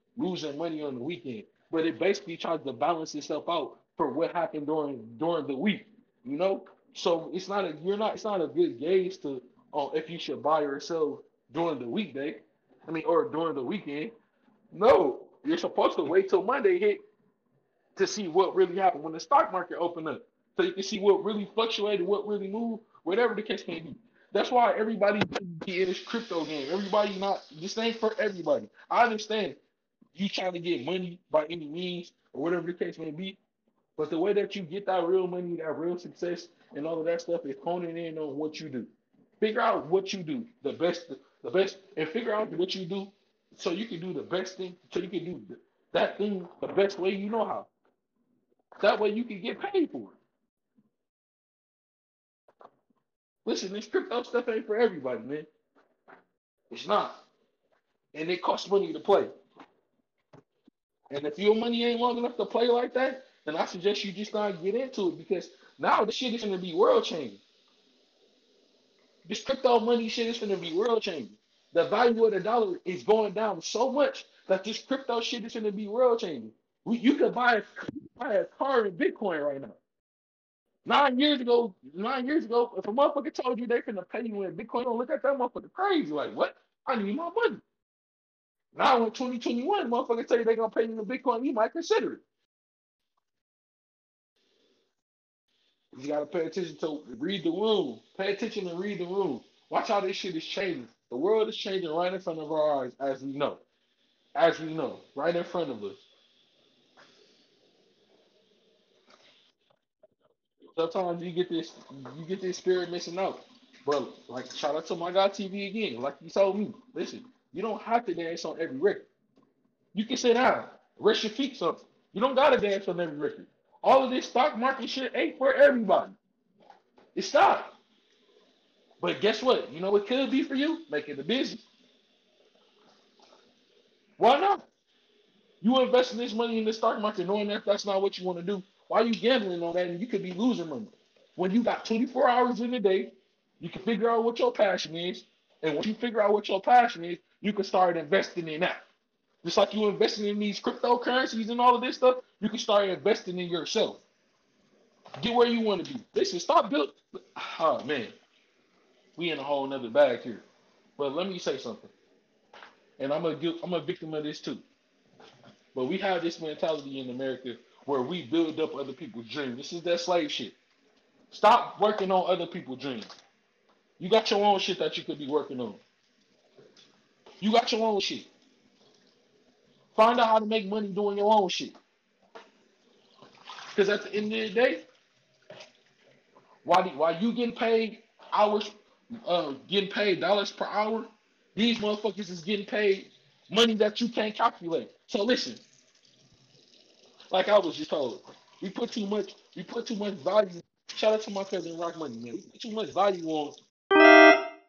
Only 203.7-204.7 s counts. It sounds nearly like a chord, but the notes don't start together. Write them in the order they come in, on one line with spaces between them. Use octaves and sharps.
G4 D#4 E5 F5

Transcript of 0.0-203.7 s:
losing money on the weekend. But it basically tries to balance itself out for what happened during during the week. You know, so it's not a you're not it's not a good gauge to uh, if you should buy or sell during the weekday. I mean, or during the weekend. No, you're supposed to wait till Monday hit to see what really happened when the stock market opened up, so you can see what really fluctuated, what really moved, whatever the case may be. That's why everybody be in this crypto game. Everybody not this ain't for everybody. I understand you trying to get money by any means or whatever the case may be, but the way that you get that real money, that real success, and all of that stuff is honing in on what you do. Figure out what you do, the best, the best, and figure out what you do so you can do the best thing, so you can do that thing the best way you know how. That way you can get paid for it. Listen, this crypto stuff ain't for everybody, man. It's not. And it costs money to play. And if your money ain't long enough to play like that, then I suggest you just not get into it because now the shit is gonna be world changing. This crypto money shit is gonna be world changing. The value of the dollar is going down so much that this crypto shit is gonna be world changing. You could buy a, buy a car in Bitcoin right now. Nine years ago, nine years ago, if a motherfucker told you they're gonna pay you in Bitcoin, don't look at that motherfucker crazy. Like, what? I need my money. Now in 2021, motherfuckers tell you they're gonna pay you in Bitcoin, you might consider it. You gotta pay attention to read the room. Pay attention and read the room. Watch how this shit is changing. The world is changing right in front of our eyes, as we know. As we know, right in front of us. Sometimes you get this, you get this spirit missing out. But like, shout out to my God TV again. Like you told me, listen, you don't have to dance on every record. You can sit down, rest your feet something. You don't gotta dance on every record. All of this stock market shit ain't for everybody. It's not. But guess what? You know what could be for you? Making the business. Why not? You investing this money in the stock market knowing that that's not what you want to do. Why are you gambling on that? And you could be losing money. When you got 24 hours in a day, you can figure out what your passion is. And once you figure out what your passion is, you can start investing in that. Just like you investing in these cryptocurrencies and all of this stuff, you can start investing in yourself. Get where you want to be. Listen, stop building. Oh man, we in a whole nother bag here. But let me say something. And I'm a I'm a victim of this too. But we have this mentality in America where we build up other people's dreams. This is that slave shit. Stop working on other people's dreams. You got your own shit that you could be working on. You got your own shit. Find out how to make money doing your own shit. Because at the end of the day, while, while you getting paid hours, uh, getting paid dollars per hour, these motherfuckers is getting paid money that you can't calculate. So listen, like I was just told, we put too much, we put too much value. Shout out to my cousin Rock Money, man. We put too much value on